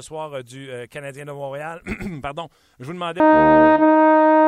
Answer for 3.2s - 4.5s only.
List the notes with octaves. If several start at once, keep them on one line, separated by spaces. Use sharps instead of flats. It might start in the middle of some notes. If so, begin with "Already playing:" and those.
Already playing: D#4
D#2 D#3
D#4